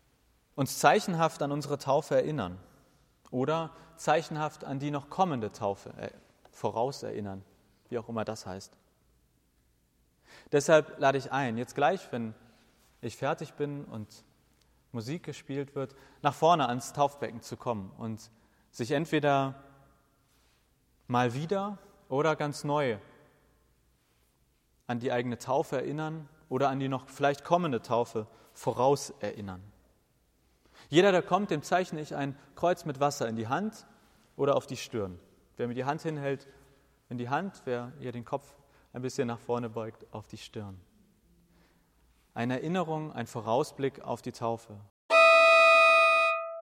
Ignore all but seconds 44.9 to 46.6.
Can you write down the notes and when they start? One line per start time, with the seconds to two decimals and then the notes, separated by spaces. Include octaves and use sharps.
45.11 E5 D#6